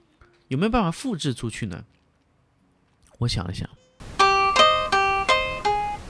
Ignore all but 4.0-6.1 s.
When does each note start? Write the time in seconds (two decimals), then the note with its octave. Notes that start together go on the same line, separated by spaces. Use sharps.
4.19 G4 D6
4.56 C5 D#5
4.92 G4
5.29 C5 D#5
5.65 G#4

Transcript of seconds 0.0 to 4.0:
有没有办法复制出去呢？我想了想，